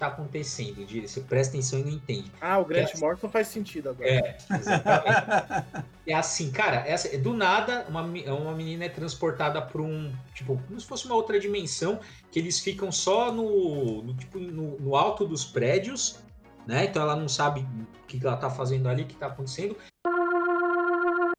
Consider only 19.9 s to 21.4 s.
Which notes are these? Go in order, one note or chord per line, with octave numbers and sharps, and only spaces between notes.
F4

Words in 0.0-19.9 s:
tá acontecendo, de, você presta atenção e não entende. Ah, o Grant é, Morrison faz sentido agora. É, exatamente. é assim, cara, essa, do nada, uma, uma menina é transportada para um, tipo, como se fosse uma outra dimensão, que eles ficam só no, no tipo, no, no alto dos prédios, né? Então ela não sabe o que ela tá fazendo ali, o que tá acontecendo,